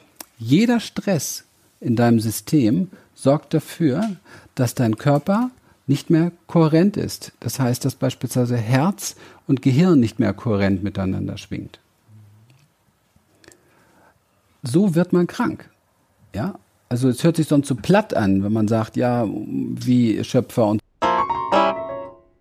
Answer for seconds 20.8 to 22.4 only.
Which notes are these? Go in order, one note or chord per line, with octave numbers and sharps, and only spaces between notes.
F3 A#3 E4 C6
C#6
A#5
C6
G3 C#4 E4 A#5
E5
E5
C#5